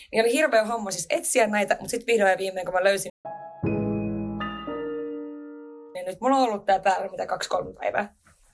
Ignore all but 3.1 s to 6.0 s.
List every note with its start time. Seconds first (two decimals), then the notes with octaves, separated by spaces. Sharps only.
3.25 E5 G#5
3.63 A1 E3 G#3 A3 E4 D#7
4.40 D#6 A6 B6 F7
4.67 D4 A#4